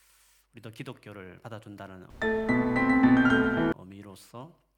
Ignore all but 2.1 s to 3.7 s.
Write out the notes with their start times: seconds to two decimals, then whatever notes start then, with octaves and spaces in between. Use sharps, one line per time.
2.22 A3 A6
2.49 B2 B6
2.76 C4 B6
2.89 B6
3.03 B2 A6
3.17 G6
3.25 F6
3.30 A3 G6
3.57 E3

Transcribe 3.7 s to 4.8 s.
의미로서